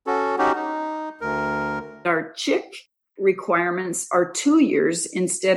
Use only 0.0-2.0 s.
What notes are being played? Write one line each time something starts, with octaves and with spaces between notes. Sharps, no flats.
C#4 F#4 A4
C#4 D#4 F#4 G4
D#4
D2 A#4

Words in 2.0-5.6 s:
our CHIC requirements are two years instead